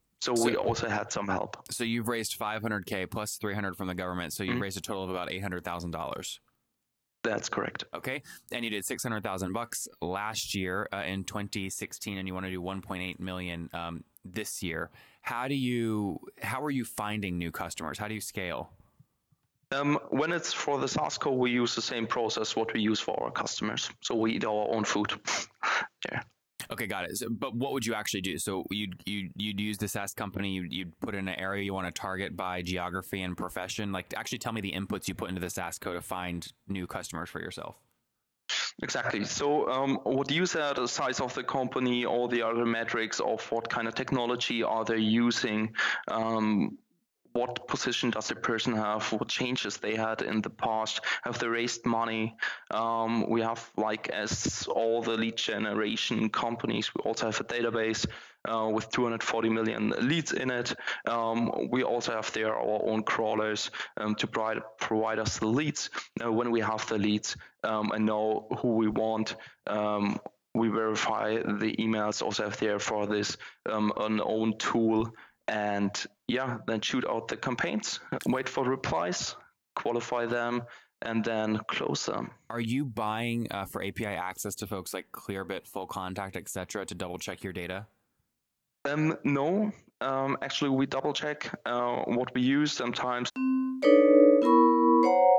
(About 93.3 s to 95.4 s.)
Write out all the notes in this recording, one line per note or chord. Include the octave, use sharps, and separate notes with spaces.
C4
D4 D#4 A4 B4 C#5 D5
B3 E4 A#4 B5 C#6
C5 C#5 F#5 A#5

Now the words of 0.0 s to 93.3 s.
So, we also had some help. So you've raised 500k plus 300 from the government. So you've raised a total of about $800,000. That's correct. Okay, and you did 600,000 bucks last year uh, in 2016, and you want to do 1.8 million um, this year. How do you? How are you finding new customers? How do you scale? Um, when it's for the SaaSco, we use the same process what we use for our customers. So we eat our own food. yeah. Okay, got it. So, but what would you actually do? So you'd you'd, you'd use the SaaS company. You'd, you'd put in an area you want to target by geography and profession. Like, actually, tell me the inputs you put into the SaaSco to find new customers for yourself. Exactly. So, um, what you said, the size of the company, all the other metrics of what kind of technology are they using, um, what position does the person have, what changes they had in the past, have they raised money? Um, we have, like, as all the lead generation companies, we also have a database uh, with 240 million leads in it. Um, we also have there our own crawlers um, to provide, provide us the leads. Now, when we have the leads um, and know who we want, um, we verify the emails also have there for this um, an own tool and yeah then shoot out the campaigns wait for replies qualify them and then close them Are you buying uh, for API access to folks like Clearbit, Full Contact, etc., to double check your data? Um, no, um, actually, we double check uh, what we use sometimes.